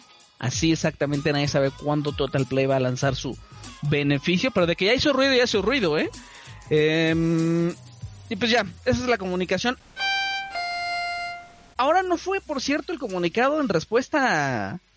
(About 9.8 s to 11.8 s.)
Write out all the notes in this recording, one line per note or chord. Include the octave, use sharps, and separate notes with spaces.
G5
F5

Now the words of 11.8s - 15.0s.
Ahora no fue, por cierto, el comunicado en respuesta a...